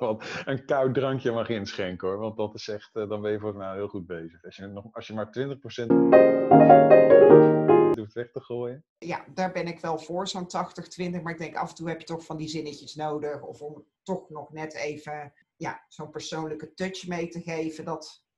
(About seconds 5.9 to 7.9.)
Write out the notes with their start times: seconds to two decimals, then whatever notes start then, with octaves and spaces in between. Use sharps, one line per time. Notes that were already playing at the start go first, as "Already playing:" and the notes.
Already playing: C#3 F3 A#3 C#4
6.12 C5 D#5
6.51 D#3 A#3 C#4 F5
6.60 D#5
6.69 C#5 F5
6.90 C5 D#5
7.10 A#4 C#5
7.21 G#4
7.29 D#3 A#3 D#4 G4 A#4
7.68 F4 G#4